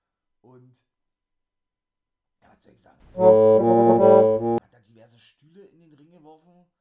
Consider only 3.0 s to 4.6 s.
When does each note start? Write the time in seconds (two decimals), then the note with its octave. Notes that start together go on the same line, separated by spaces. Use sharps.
3.17 A2 F#3
3.56 A#2 G3
3.67 F#3
3.75 G3
3.86 F#3 A3
3.96 A2 G3
4.35 A#2